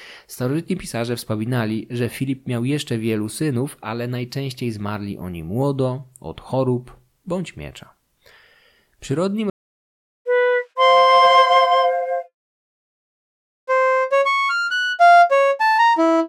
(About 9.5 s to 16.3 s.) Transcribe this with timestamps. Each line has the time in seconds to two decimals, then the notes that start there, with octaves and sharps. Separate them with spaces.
10.27 B4
10.78 C5 F5 C6
13.69 C5
14.12 C#5
14.26 C#6
14.49 F6
14.71 F#6
15.00 F5
15.31 C#5
15.60 A5
15.79 A#5
15.98 E4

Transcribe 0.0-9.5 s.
Starożytni pisarze wspominali, że Filip miał jeszcze wielu synów, ale najczęściej zmarli oni młodo, od chorób bądź miecza. Przyrodnim